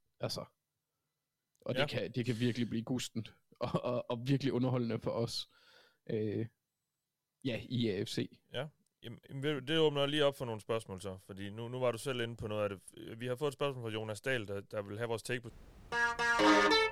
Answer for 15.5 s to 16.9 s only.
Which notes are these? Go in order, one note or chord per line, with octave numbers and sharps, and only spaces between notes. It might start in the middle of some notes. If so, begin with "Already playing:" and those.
A#3
A#3
G2
A4